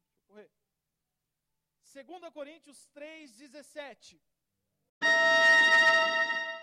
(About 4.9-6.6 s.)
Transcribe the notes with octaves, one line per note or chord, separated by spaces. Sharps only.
E5 A#5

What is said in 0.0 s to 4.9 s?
Deixa eu correr. 2 Coríntios 3, 17.